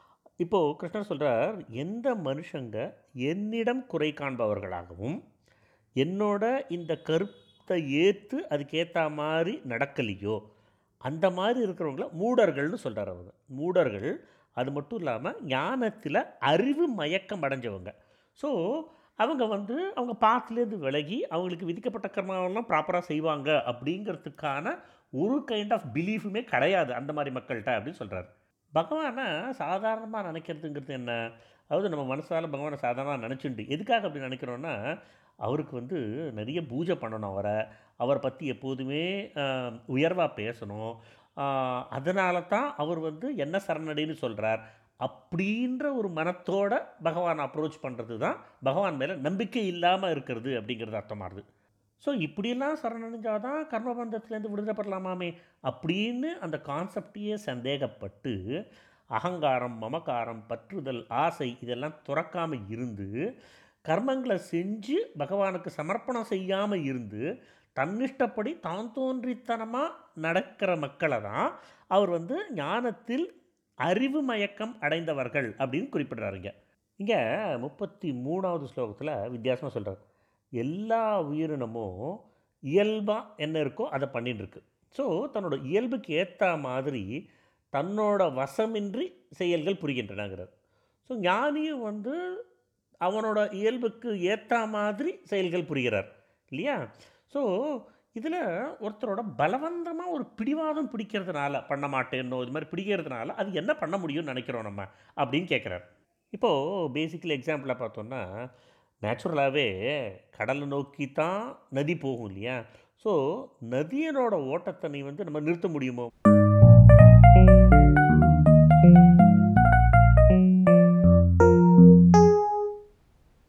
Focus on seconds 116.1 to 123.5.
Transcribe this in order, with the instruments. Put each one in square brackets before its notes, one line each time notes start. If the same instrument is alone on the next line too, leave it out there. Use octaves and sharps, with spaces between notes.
[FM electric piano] G#2 D5
A#1
D5
A#1 D#5
F5
F#3
D5
D3 F5
F#5
D#2
F5
D#2 D#5
F5
F3
F#5
G#2 F5
A#1 F#5
F5
F#5
A#1 F5
D#5
F#3
F3 D5
F2
F3 A#4
F2
G#4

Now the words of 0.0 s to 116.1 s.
இப்போது கிருஷ்ணர் சொல்கிறார் எந்த மனுஷங்க என்னிடம் குறை காண்பவர்களாகவும் என்னோட இந்த கருத்தை ஏற்று அதுக்கேற்ற மாதிரி நடக்கலையோ அந்த மாதிரி இருக்கிறவங்கள மூடர்கள்னு சொல்கிறார் அவங்க மூடர்கள் அது மட்டும் இல்லாமல் ஞானத்தில் அறிவு மயக்கம் அடைஞ்சவங்க. ஸோ அவங்க வந்து அவங்க பாத்துலேருந்து விலகி அவங்களுக்கு விதிக்கப்பட்ட கர்மாவெல்லாம் ப்ராப்பராக செய்வாங்க அப்படிங்கிறதுக்கான ஒரு கைண்ட் ஆஃப் பிலீஃபுமே கிடையாது அந்த மாதிரி மக்கள்கிட்ட அப்படின்னு சொல்கிறார் பகவானை சாதாரணமாக நினைக்கிறதுங்கிறது என்ன? அதாவது நம்ம மனசால் பகவானை சாதாரணமாக நினச்சிண்டு. எதுக்காக அப்படி நினைக்கிறோன்னா அவருக்கு வந்து நிறைய பூஜை பண்ணணும் அவரை. அவரை பற்றி எப்போதுமே உயர்வாக பேசணும். அதனால தான் அவர் வந்து என்ன சரணடைன்னு சொல்கிறார் அப்படின்ற ஒரு மனத்தோட பகவான் அப்ரோச் பண்ணுறது தான் பகவான் மேலே நம்பிக்கை இல்லாமல் இருக்கிறது அப்படிங்கிறது அர்த்தமாகுது ஸோ இப்படியெல்லாம் சரணடைஞ்சால் தான் கர்மபந்தத்துலேருந்து விடுதலை பெறலாமாமே அப்படின்னு அந்த கான்செப்டையே சந்தேகப்பட்டு அகங்காரம் மமகாரம் பற்றுதல் ஆசை இதெல்லாம் துறக்காமல் இருந்து கர்மங்களை செஞ்சு பகவானுக்கு சமர்ப்பணம் செய்யாமல் இருந்து தன்னிஷ்டப்படி தான் தோன்றித்தனமாக நடக்கிற மக்களை தான் அவர் வந்து ஞானத்தில் அறிவு மயக்கம் அடைந்தவர்கள் அப்படின்னு குறிப்பிடுறாருங்க. இங்கே முப்பத்தி மூணாவது ஸ்லோகத்தில் வித்தியாசமாக சொல்கிறார் எல்லா உயிரினமும் இயல்பாக என்ன இருக்கோ அதை பண்ணிட்டு இருக்கு. ஸோ தன்னோட இயல்புக்கு ஏற்ற மாதிரி தன்னோட வசமின்றி செயல்கள் புரிகின்றனங்கிறார். ஸோ ஞானியும் வந்து அவனோட இயல்புக்கு ஏற்ற மாதிரி செயல்கள் புரிகிறார். இல்லையா? ஸோ இதில் ஒருத்தரோட பலவந்தமாக ஒரு பிடிவாதம் பிடிக்கிறதுனால பண்ண மாட்டேன்னோ இது மாதிரி பிடிக்கிறதுனால அது என்ன பண்ண முடியும்னு நினைக்கிறோம் நம்ம அப்படின்னு கேட்குறாரு. இப்போது பேசிக்கலி எக்ஸாம்பிளாக பார்த்தோன்னா நேச்சுரலாகவே கடலை நோக்கி தான் நதி போகும் இல்லையா? ஸோ நதியனோட ஓட்டத்தை நீ வந்து நம்ம நிறுத்த முடியுமோ?